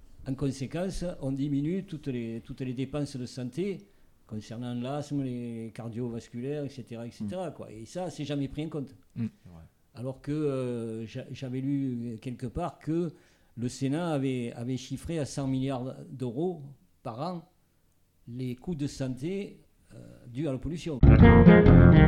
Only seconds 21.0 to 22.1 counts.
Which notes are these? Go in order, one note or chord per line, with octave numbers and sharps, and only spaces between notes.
C#2 A2
D#1 F2 G#3 A#3
F3 G#3
E1 F2
C2 D#3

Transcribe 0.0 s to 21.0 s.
en conséquence, on diminue toutes les, toutes les dépenses de santé concernant l'asthme, les cardiovasculaires, etc. etc. Mm. Quoi. Et ça, c'est jamais pris en compte. Mm. Alors que euh, j'avais lu quelque part que le Sénat avait, avait chiffré à 100 milliards d'euros par an les coûts de santé euh, dus à la pollution.